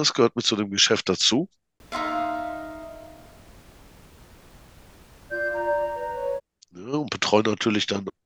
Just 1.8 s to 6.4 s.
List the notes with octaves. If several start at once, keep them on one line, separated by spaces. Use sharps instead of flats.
D#4 F4 E5 F5
F4 D5 G6
A#5
B4
C#5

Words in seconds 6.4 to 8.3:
Ja, und betreue natürlich dann